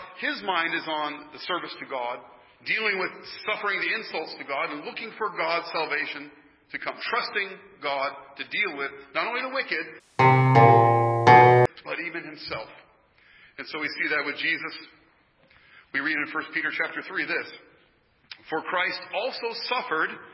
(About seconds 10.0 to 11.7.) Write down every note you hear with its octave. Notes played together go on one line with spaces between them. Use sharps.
C3
A#2
B2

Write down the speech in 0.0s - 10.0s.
his mind is on the service to God dealing with suffering the insults to God and looking for God's salvation to come, trusting God to deal with not only the wicked,